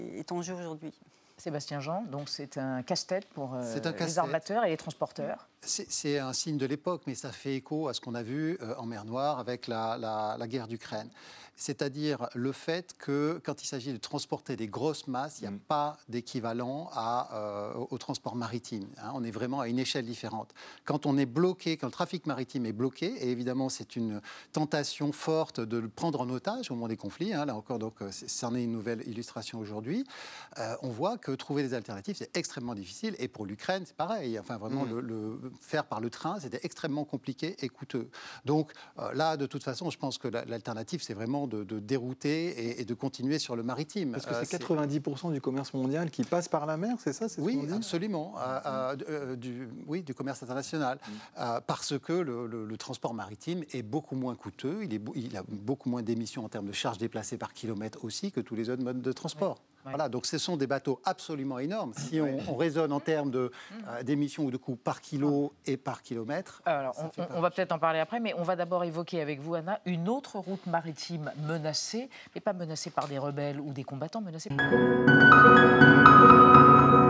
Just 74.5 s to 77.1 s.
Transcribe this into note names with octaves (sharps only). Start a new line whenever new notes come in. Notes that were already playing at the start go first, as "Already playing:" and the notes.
Already playing: C#3
G#6
F#3 B3
C#3 F#6
F#6
D#6
F#3 B3
G#6
C#3 F#6
D#6
F#3 B3
D#6
C#3 D#6
D#6
F#3 B3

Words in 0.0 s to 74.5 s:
est en jeu aujourd'hui. Sébastien Jean, donc c'est un casse-tête pour euh, les armateurs et les transporteurs. C'est un signe de l'époque, mais ça fait écho à ce qu'on a vu euh, en mer Noire avec la, la guerre d'Ukraine c'est-à-dire le fait que quand il s'agit de transporter des grosses masses, il n'y a mm. pas d'équivalent euh, au transport maritime. Hein. on est vraiment à une échelle différente. Quand on est bloqué, quand le trafic maritime est bloqué, et évidemment c'est une tentation forte de le prendre en otage au moment des conflits, hein, là encore, donc c'en est une nouvelle illustration aujourd'hui, euh, on voit que trouver des alternatives, c'est extrêmement difficile. Et pour l'Ukraine, c'est pareil. Enfin, vraiment, mm. le, faire par le train, c'était extrêmement compliqué et coûteux. Donc euh, là, de toute façon, je pense que l'alternative, c'est vraiment de, dérouter et, de continuer sur le maritime. Parce que c'est 90% euh, du commerce mondial qui passe par la mer, c'est ça Oui, absolument. Euh, euh, du, oui, du commerce international. Mm. parce que le, transport maritime est beaucoup moins coûteux, il, est, il a beaucoup moins d'émissions en termes de charges déplacées par kilomètre aussi que tous les autres modes de transport. Voilà, donc ce sont des bateaux absolument énormes. Si on, raisonne en termes euh, d'émissions ou de coûts par kilo et par kilomètre. Alors, on, va peut-être en parler après, mais on va d'abord évoquer avec vous, Anna, une autre route maritime menacée, mais pas menacée par des rebelles ou des combattants, menacée